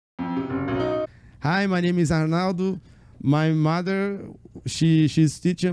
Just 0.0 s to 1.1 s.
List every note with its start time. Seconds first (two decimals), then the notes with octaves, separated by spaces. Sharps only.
0.19 F2
0.36 C3
0.50 F#1
0.68 B1
0.80 D#4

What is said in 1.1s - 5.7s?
Hi, my name is Arnaldo. My mother, she she's teacher.